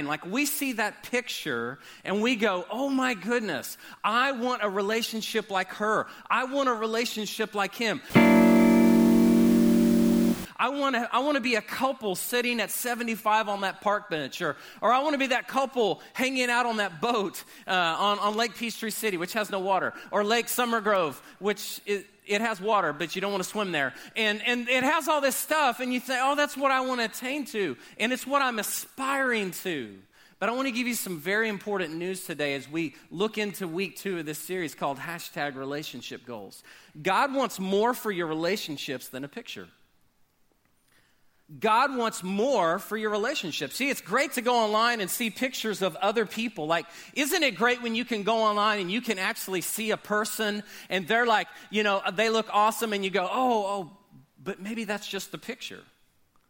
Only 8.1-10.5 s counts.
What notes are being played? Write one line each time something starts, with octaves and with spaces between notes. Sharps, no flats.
F#3 A#3 D4 E4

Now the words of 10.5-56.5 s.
I want to, I want to be a couple sitting at 75 on that park bench or, or I want to be that couple hanging out on that boat uh, on, on Lake Peachtree City, which has no water, or Lake Summer Grove, which is, it has water, but you don't want to swim there. And, and it has all this stuff, and you say, oh, that's what I want to attain to. And it's what I'm aspiring to. But I want to give you some very important news today as we look into week two of this series called hashtag relationship goals. God wants more for your relationships than a picture. God wants more for your relationship. See, it's great to go online and see pictures of other people. Like, isn't it great when you can go online and you can actually see a person and they're like, you know, they look awesome and you go, oh, oh, but maybe that's just the picture.